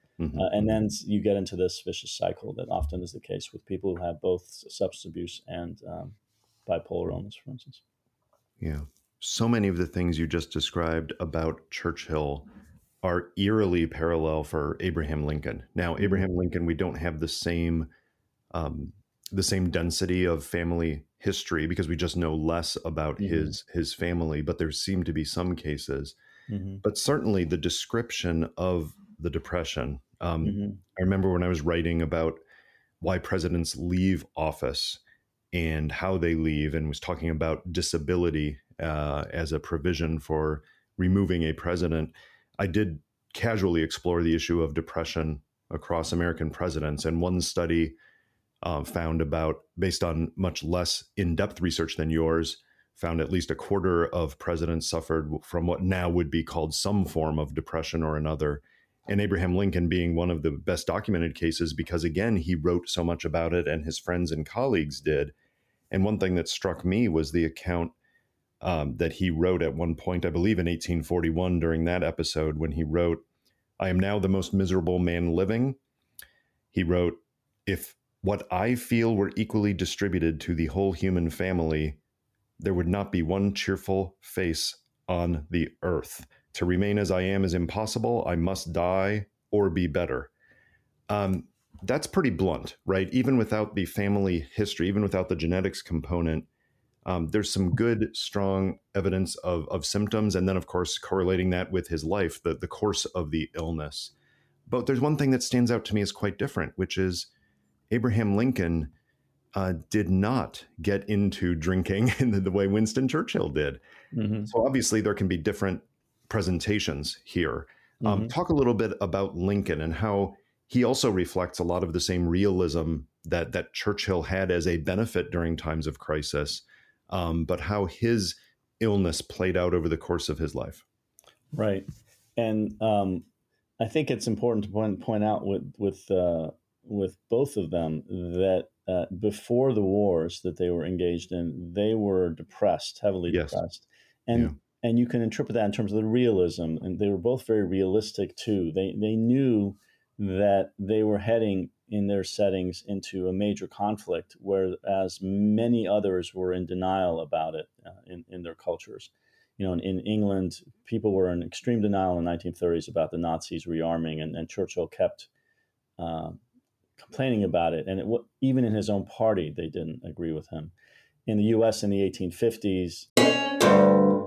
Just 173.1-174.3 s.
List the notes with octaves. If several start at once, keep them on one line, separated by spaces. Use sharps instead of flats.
C#4
D2 G2